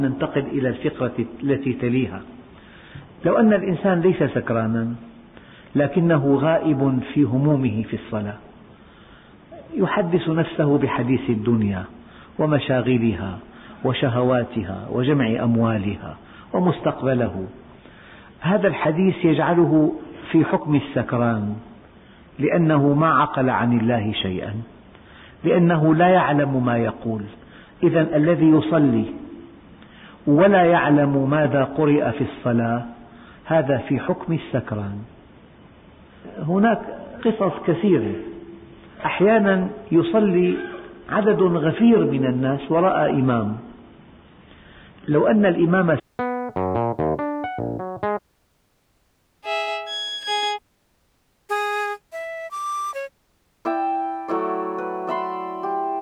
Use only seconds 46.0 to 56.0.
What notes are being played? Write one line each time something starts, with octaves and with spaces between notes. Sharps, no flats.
B3
F#2
A#2
D#2
D4
F#5
A#1
F#3
G#3
G#4 E5
G#6
G#4 G#6
G#4
E5
D6
C#5
E4 D5 E5 G5
F#3 A3 E4 D5
B4
D5 E5 B5 C6
G4